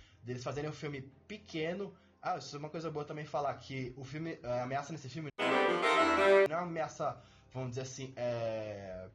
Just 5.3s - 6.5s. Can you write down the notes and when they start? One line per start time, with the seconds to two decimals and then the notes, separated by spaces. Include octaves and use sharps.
5.39 C3 F#3 G#3 B3 E4 F#4
5.50 G3 B3 C4 D4 G4 A4
5.68 F3
5.83 D#4 F4 G4 A4 A#4 E5
5.97 E2 D4 E4 E5
6.18 G3